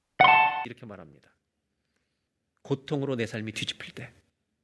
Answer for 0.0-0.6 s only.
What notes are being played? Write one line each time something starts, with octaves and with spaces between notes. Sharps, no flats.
F#5 A5 C6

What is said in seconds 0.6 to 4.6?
이렇게 말합니다. 고통으로 내 삶이 뒤집힐 때